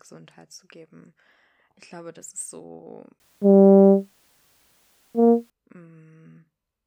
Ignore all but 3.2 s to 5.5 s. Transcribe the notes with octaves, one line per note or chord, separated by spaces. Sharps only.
G3
A#3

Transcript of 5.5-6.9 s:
mh, mm,